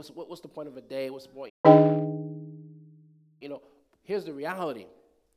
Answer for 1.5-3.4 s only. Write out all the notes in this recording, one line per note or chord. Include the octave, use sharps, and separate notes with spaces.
D#3 D4 D#4 G#4 D#5 G5